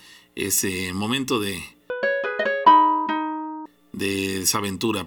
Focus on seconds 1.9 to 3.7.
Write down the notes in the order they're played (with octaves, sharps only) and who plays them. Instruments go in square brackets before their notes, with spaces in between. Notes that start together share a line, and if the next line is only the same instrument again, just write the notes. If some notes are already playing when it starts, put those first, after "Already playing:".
Already playing: [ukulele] B4
C#5
G#4 B4
D#5
C#5
D#4 B5
D#4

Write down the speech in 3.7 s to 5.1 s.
de desaventura.